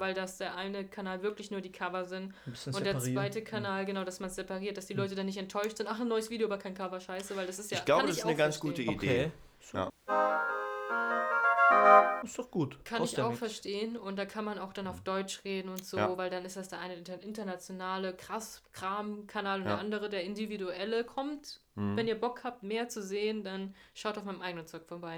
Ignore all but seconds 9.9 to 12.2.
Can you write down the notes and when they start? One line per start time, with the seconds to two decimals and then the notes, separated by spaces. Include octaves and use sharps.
10.08 G#3 C4 D#4 G#4 C5
10.28 A#4 C#5
10.48 G#4 C5
10.89 A#3 F4 A#4 C#5
11.10 C5 D#5
11.30 A#4 C#5
11.43 C#5 F5
11.57 C#5 F5
11.70 G#3 C4 F4 D#5 G5
11.84 D#5 G5